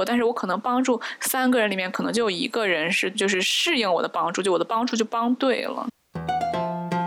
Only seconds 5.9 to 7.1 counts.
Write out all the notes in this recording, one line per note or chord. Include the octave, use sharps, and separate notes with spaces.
E2
F#5
F5
F3 E5
F3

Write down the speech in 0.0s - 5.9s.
但是我可能帮助三个人里面，可能就有一个人是就是适应我的帮助，就我的帮助就帮对了。